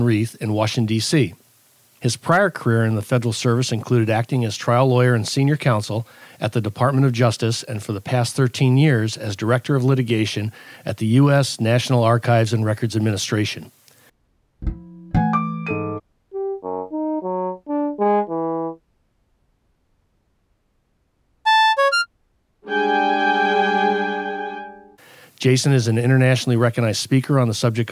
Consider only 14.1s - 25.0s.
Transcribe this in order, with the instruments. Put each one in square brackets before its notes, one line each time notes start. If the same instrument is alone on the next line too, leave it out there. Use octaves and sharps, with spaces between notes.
[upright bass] F3 E4
[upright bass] E3 A3 [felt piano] F#5 G#5
[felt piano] D6
G#2 A4 D#7
[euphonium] G4
F#2
D#4
F#3
D4
G#3
E3
[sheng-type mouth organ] A5
C#5
F6
[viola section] G3 G#3 D4 G#4 G5 G#5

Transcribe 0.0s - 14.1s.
Reath in Washington, D.C. His prior career in the federal service included acting as trial lawyer and senior counsel at the Department of Justice and for the past 13 years as director of litigation at the U.S. National Archives and Records Administration.